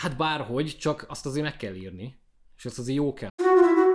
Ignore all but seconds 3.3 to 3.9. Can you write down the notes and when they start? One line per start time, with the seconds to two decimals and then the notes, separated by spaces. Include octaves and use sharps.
3.39 F4
3.43 F#4
3.56 F4
3.63 E4
3.76 F#4